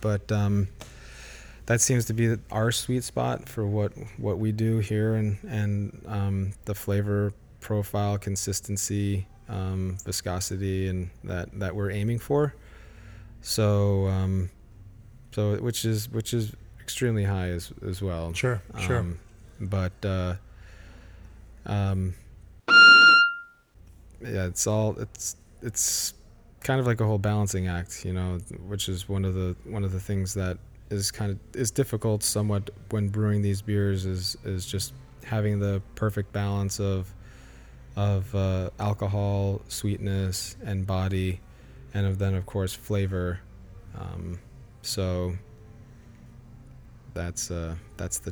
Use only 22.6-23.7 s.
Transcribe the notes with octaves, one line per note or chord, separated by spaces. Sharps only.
F6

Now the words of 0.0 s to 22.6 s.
but um, that seems to be our sweet spot for what what we do here and and um, the flavor profile, consistency, um, viscosity, and that that we're aiming for. So um, so which is which is extremely high as as well. Sure. Sure. Um, but uh, um,